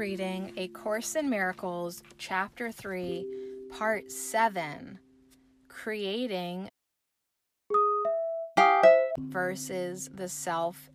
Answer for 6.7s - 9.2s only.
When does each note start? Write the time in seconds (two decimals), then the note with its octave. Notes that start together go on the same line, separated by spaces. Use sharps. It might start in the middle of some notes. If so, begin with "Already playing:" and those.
7.70 G#4 D#6
8.05 E5
8.57 G4 F5 G#5 D#6
8.83 C5 E5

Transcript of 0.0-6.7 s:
reading A Course in Miracles, Chapter 3, Part 7 Creating